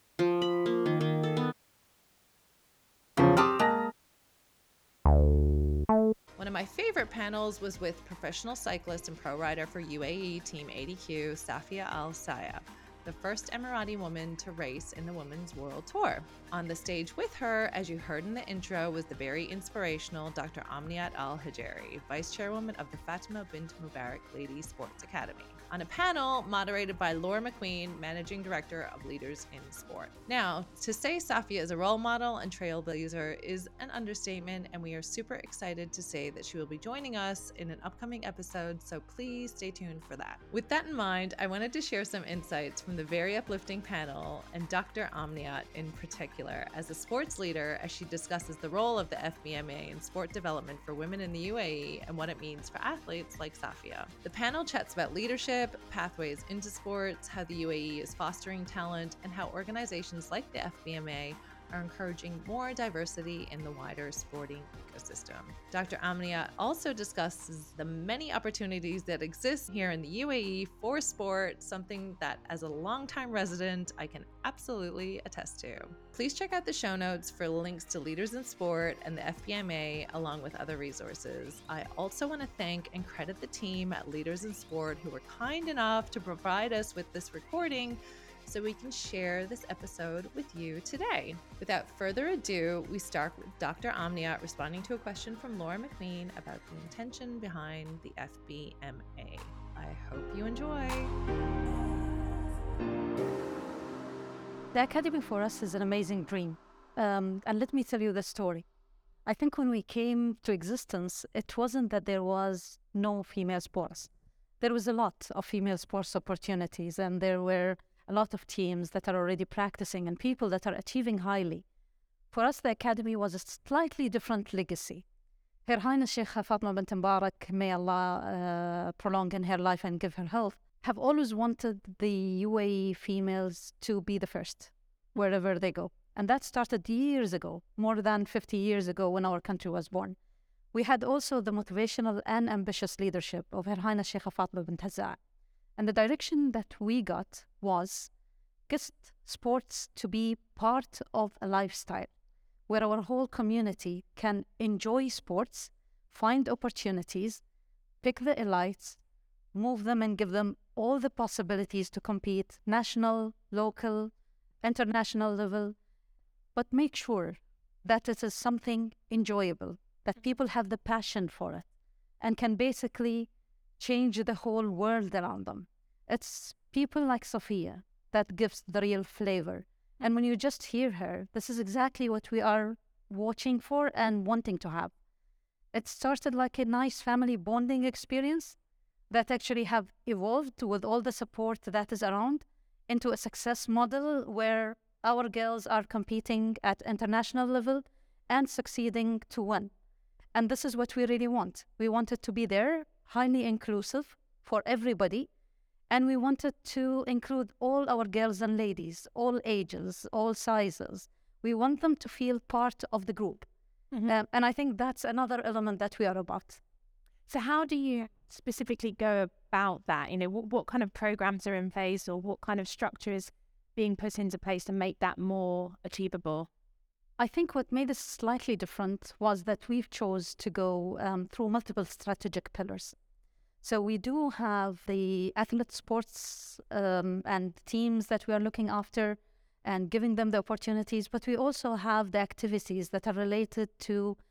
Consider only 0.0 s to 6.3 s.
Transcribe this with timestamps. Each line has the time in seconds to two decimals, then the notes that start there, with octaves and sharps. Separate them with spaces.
0.19 F3
0.42 B5
0.66 A#3
0.86 D#3
1.01 D#3
1.23 A4
1.37 B3
3.17 E2 C#3 F3 C#4
3.37 C4 G4 A5 D6 D#6 F6
3.59 G#3 A#3 A5 A#6
5.05 D2
5.89 A3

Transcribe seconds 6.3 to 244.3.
One of my favorite panels was with professional cyclist and pro rider for UAE Team ADQ, Safiya Al Sayegh. The first Emirati woman to race in the Women's World Tour. On the stage with her, as you heard in the intro, was the very inspirational Dr. Omniyat Al Hajeri, Vice Chairwoman of the Fatima bint Mubarak Ladies Sports Academy, on a panel moderated by Laura McQueen, Managing Director of Leaders in Sport. Now, to say Safiya is a role model and trailblazer is an understatement, and we are super excited to say that she will be joining us in an upcoming episode, so please stay tuned for that. With that in mind, I wanted to share some insights from the very uplifting panel and Dr. Omniyat in particular as a sports leader as she discusses the role of the FBMA in sport development for women in the UAE and what it means for athletes like Safiya. The panel chats about leadership, pathways into sports, how the UAE is fostering talent, and how organizations like the FBMA are encouraging more diversity in the wider sporting ecosystem. Dr. Omnia also discusses the many opportunities that exist here in the UAE for sport, something that as a longtime resident, I can absolutely attest to. Please check out the show notes for links to Leaders in Sport and the FBMA, along with other resources. I also want to thank and credit the team at Leaders in Sport who were kind enough to provide us with this recording so we can share this episode with you today. Without further ado, we start with Dr. Omnia responding to a question from Laura McQueen about the intention behind the FBMA. I hope you enjoy. The Academy for us is an amazing dream. Um, and let me tell you the story. I think when we came to existence, it wasn't that there was no female sports. There was a lot of female sports opportunities, and there were a lot of teams that are already practicing and people that are achieving highly. For us, the academy was a slightly different legacy. Her Highness Sheikh Fatima bint Mubarak, may Allah uh, prolong in her life and give her health, have always wanted the UAE females to be the first wherever they go. And that started years ago, more than 50 years ago when our country was born. We had also the motivational and ambitious leadership of Her Highness Sheikh Fatima bint Hazza. And the direction that we got was just sports to be part of a lifestyle where our whole community can enjoy sports, find opportunities, pick the elites, move them and give them all the possibilities to compete national, local, international level, but make sure that it is something enjoyable, that people have the passion for it and can basically change the whole world around them. It's people like Sophia that gives the real flavor. And when you just hear her, this is exactly what we are watching for and wanting to have. It started like a nice family bonding experience that actually have evolved with all the support that is around into a success model where our girls are competing at international level and succeeding to win. And this is what we really want. We want it to be there, highly inclusive for everybody. And we wanted to include all our girls and ladies, all ages, all sizes. We want them to feel part of the group. Mm-hmm. Um, and I think that's another element that we are about. So, how do you specifically go about that? You know, what, what kind of programs are in place or what kind of structure is being put into place to make that more achievable? I think what made us slightly different was that we've chose to go um, through multiple strategic pillars. So we do have the athlete sports um, and teams that we are looking after and giving them the opportunities, but we also have the activities that are related to